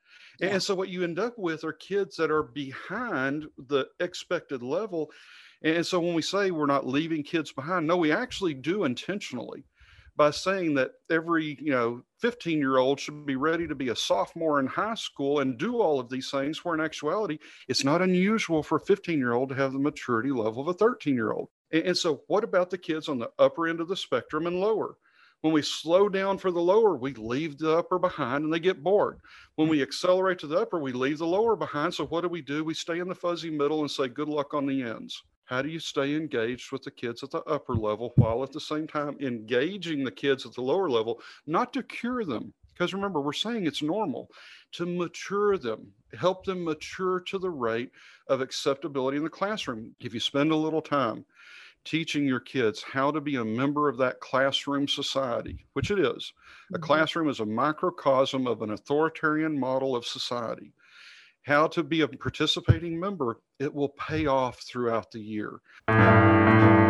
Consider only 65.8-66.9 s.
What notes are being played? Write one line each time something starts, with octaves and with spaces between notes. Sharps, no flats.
A2
G2
A2
A2
G2